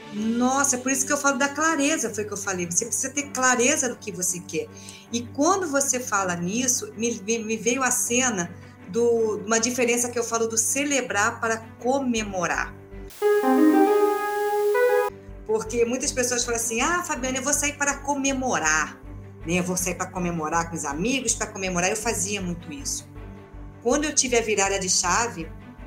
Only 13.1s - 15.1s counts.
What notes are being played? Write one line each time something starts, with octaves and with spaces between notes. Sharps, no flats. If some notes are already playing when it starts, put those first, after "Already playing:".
G#4
C4
D#4
G4
G#4
B4
G#4